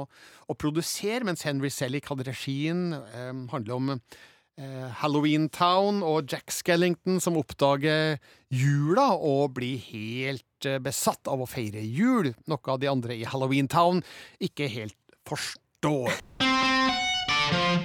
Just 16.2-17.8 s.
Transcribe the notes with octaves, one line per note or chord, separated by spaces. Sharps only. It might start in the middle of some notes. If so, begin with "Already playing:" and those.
C4
C4
F#5
A4 D5
F3